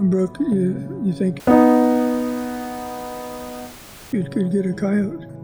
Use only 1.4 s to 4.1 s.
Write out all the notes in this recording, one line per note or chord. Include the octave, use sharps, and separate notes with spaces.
B3 D#4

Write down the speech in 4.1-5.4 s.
you could get a coyote?